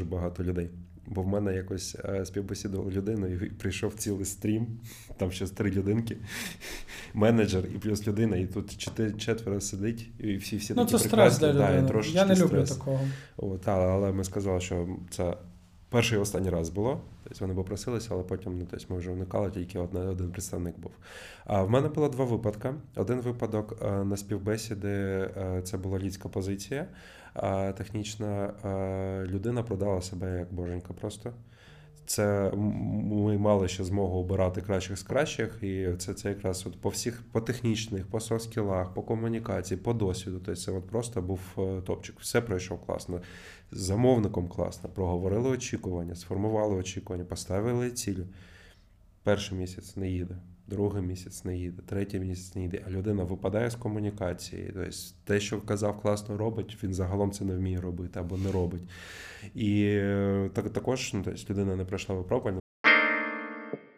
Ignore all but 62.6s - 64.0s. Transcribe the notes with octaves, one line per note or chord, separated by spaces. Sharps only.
A3 A#3 D4 D#4 A#4 C5